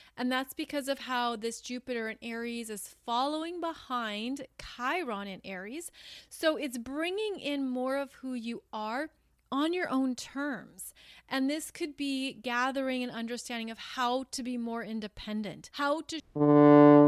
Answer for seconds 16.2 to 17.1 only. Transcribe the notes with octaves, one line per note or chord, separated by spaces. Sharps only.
D3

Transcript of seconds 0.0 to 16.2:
And that's because of how this Jupiter in Aries is following behind Chiron in Aries. So it's bringing in more of who you are on your own terms. And this could be gathering an understanding of how to be more independent, how to